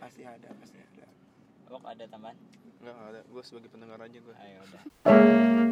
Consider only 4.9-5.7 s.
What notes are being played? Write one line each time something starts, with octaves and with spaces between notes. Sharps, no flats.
G#3 A#3 C#5 E5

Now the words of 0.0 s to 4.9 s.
pasti ada pasti ada Bok ada tambahan? nggak nggak ada gue sebagai pendengar aja gue Ayo udah.